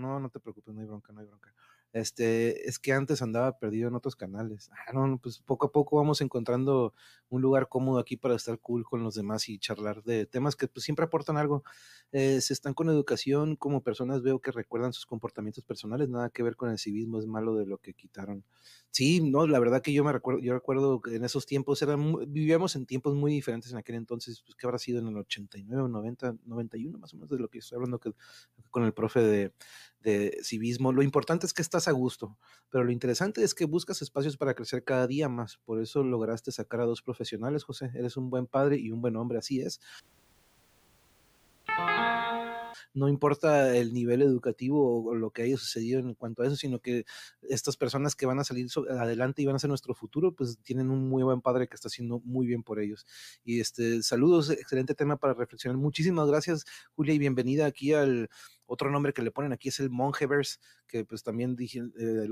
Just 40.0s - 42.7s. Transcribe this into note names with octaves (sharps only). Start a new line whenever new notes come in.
A4
F3
G#4
A#3